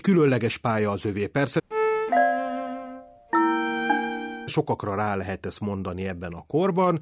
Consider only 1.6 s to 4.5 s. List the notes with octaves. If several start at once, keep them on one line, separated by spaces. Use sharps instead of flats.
A4
C4 D5 F5
A#3 E4 G5 E6
D4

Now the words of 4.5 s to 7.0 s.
sokakra rá lehet ezt mondani ebben a korban,